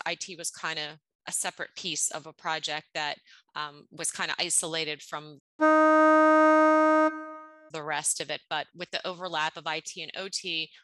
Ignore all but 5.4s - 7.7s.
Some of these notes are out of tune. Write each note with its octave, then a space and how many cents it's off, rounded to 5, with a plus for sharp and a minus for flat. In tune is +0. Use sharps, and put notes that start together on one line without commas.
D#4 +0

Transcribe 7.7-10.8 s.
the rest of it. But with the overlap of IT and OT,